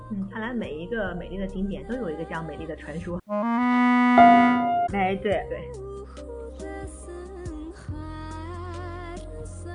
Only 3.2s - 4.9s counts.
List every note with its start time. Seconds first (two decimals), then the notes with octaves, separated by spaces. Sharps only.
3.29 G#3
3.43 A#3
3.58 B3
4.18 F5